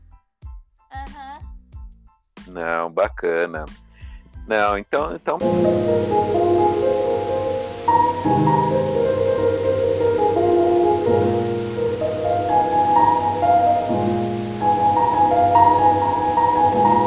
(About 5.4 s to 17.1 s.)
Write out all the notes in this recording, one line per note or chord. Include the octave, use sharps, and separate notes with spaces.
A#2 F3 G#3 C5
D#5
A#4
G#4
F4
G#4
C5
A#4
C5
A#5
C3 D#3 G#3 G#5
A#5
C5
A#4
C5
A#4
C5
A#4
C5
A#4
A#4
G#4
F4
F4
G#4
A#2 G#3 A#4
A#4
D#5
F5
G#5
G#5
G#5
A#5
G#5
F5
D#5
A#2 G#3
G#5
G#5
A#5
G#5
F5
A#5
G#5
A#5
G#5
A#5
G#5
A#2 G#3 G#5
A#5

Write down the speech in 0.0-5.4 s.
Aham. Uhum. Não, bacana. Não, então, então